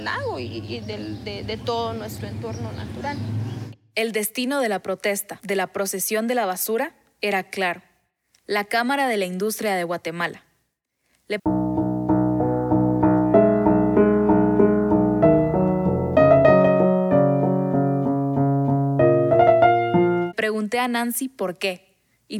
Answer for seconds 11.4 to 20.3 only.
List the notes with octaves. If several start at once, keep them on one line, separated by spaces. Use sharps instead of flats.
B1
B1
B1
B2
B1
B1
G#3 E5
B1
G#3
B1
G#3
B1
D#2 E5
F#3
F1
C#3 D#5
E5
F#3 D#5
D#5
F#3
C#3 D5
F#3
C#3
C#3
C#3
C#3
A#2 D#5
A#2 E5
F5
E5
A#2 F5
F3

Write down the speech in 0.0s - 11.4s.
lago y, de todo nuestro entorno natural. El destino de la protesta, de la procesión de la basura, era claro, la Cámara de la Industria de Guatemala. Le